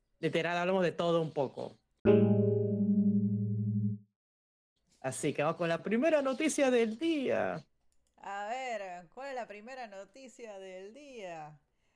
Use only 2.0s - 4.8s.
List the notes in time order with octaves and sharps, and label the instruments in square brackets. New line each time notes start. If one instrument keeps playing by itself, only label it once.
[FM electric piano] A2 G3 G#3